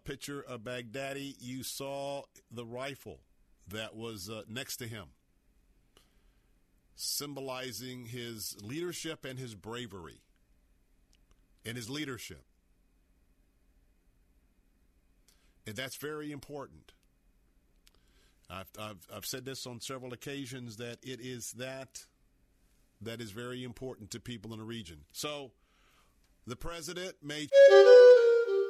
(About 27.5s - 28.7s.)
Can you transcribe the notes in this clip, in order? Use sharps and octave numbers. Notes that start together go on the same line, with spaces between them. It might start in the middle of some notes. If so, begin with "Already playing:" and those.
C#5
G4
B4
A#4
G4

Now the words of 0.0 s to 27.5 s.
picture of Baghdadi, you saw the rifle that was uh, next to him symbolizing his leadership and his bravery and his leadership. And that's very important. I've, I've, I've said this on several occasions that it is that that is very important to people in the region. So the president made